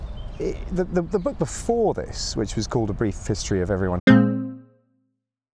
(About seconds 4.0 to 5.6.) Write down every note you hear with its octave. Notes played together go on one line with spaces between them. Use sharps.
A#2 G#3 C4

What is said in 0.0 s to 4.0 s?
i the, the, the book before this, which was called A Brief History of Everyone